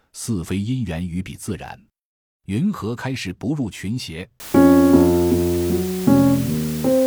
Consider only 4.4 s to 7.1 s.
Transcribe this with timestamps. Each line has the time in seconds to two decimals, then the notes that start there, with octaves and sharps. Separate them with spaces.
4.54 F2 C#4
4.93 F2
5.31 F2
5.69 F#3
6.07 F1 C#4
6.46 D#2
6.84 C4